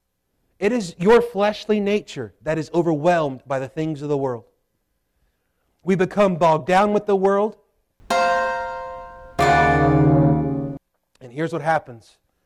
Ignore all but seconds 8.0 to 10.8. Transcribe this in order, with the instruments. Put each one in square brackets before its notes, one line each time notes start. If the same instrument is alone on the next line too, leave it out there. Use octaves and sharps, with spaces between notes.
[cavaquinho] C5 F5 A#5
[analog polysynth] D#2 C#3 [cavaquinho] F4 D5 F#5